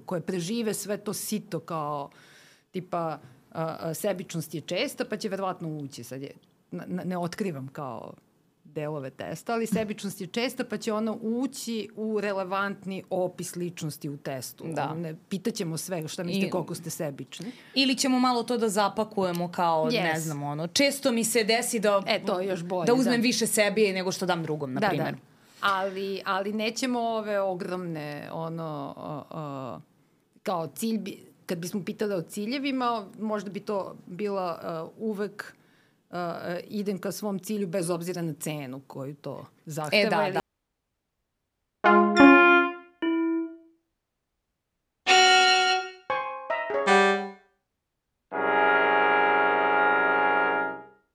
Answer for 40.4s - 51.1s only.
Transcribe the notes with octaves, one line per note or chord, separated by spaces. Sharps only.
G#3 F4
C#4 F4 A6
E4
F#4 F6
C5 G#5 C#6
D#5 E5 A#5
G#4 C#5
G3 C#5 F#5
C2 F#2 G#4 A#4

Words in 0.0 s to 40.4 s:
koje prežive sve to sito kao tipa uh, sebičnost je česta pa će verovatno ući sad je na, ne otkrivam kao delove testa, ali sebičnost je česta pa će ono ući u relevantni opis ličnosti u testu. Da. Ne, pitaćemo sve šta mislite I- koliko ste sebični. Ili ćemo malo to da zapakujemo kao, Yes. ne znam, ono, često mi se desi da, E, to još bolje, da uzmem da. više sebi nego što dam drugom, na primjer. Da, da. Ali, ali nećemo ove ogromne, ono, uh, uh, kao cilj, bi, kad bismo pitali o ciljevima, možda bi to bila uh, uvek uh, idem ka svom cilju bez obzira na cenu koju to zahteva E, da, ili da,